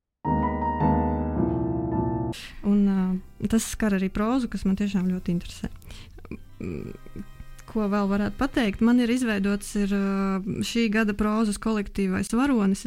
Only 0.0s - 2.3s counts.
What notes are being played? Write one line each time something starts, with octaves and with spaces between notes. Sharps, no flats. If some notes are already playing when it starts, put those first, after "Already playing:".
D#2 D#3 G#3 B3 A#5
B5
A#5
D#2 D#3 G#3 B3 A5
C2 A#2 F3
C2 A#2 F3 A5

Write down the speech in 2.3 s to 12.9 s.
Un, uh, tas skar arī prózu, kas man tiešām ļoti interesē ko vēl varētu pateikt. Man ir izveidots ir, šī gada prozas kolektīvais varonis.